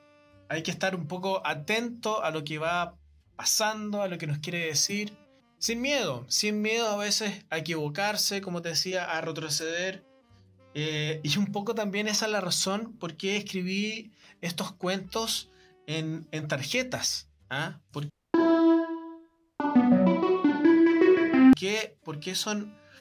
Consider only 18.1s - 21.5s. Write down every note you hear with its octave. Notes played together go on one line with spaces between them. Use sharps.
E4
D4
B3
F#3
E4
F#4
D4
E4
E4
F#4
E4
C4